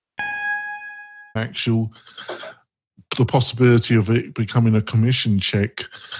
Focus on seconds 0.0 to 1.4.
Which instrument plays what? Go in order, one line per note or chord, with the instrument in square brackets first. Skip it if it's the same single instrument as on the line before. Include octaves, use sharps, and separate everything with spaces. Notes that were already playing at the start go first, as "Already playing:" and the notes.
[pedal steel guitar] G#5